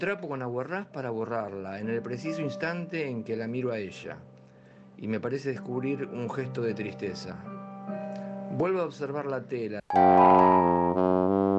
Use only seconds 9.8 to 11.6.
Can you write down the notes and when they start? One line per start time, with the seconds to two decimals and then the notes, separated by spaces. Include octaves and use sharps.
9.90 G#5
9.96 F#2 F5 G5
10.18 A5 B5
10.39 G#5 A#5
10.61 F2
10.94 F#2
11.28 G2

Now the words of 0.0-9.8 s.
trapo con aguarrás para borrarla en el preciso instante en que la miro a ella y me parece descubrir un gesto de tristeza. Vuelvo a observar la tela,